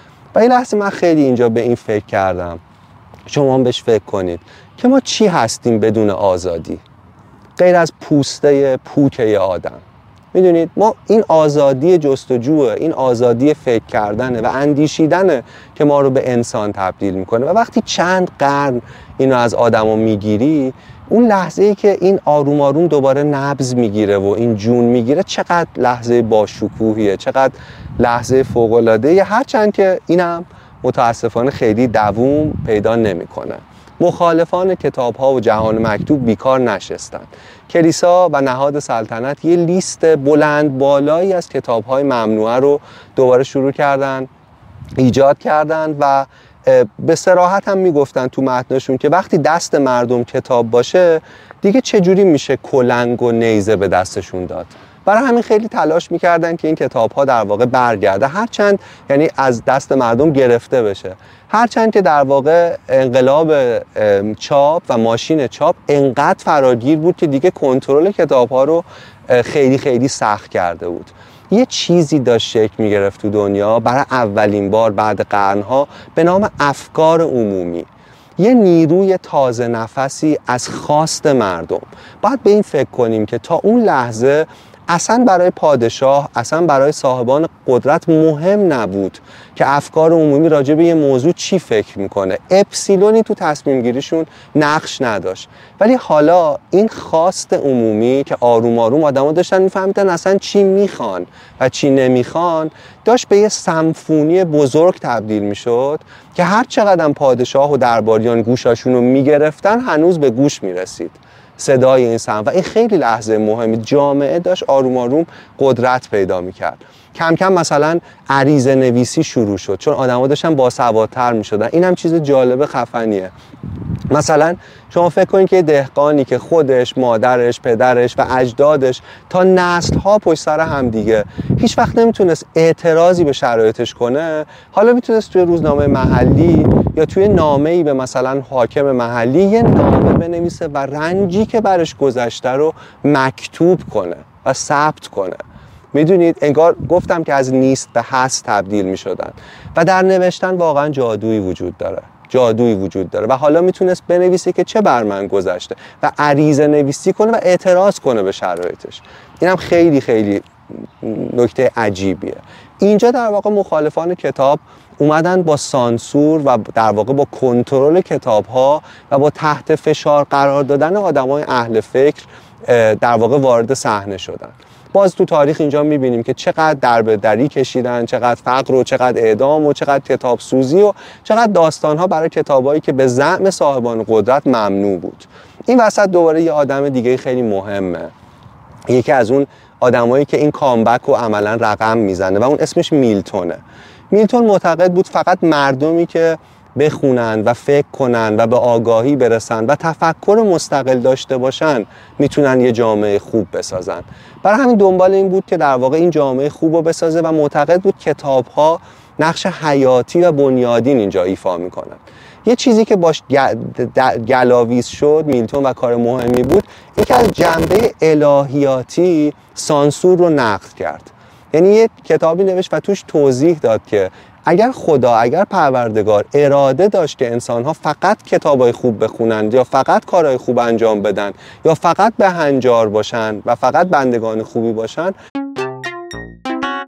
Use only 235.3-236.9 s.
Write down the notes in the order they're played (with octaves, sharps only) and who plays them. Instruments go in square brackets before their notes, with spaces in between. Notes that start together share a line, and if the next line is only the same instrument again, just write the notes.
[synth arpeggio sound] C#4
C3 G4 A5
F4 F5 A#6
A#1 A#6
C4 E4
[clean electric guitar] C#4 F#4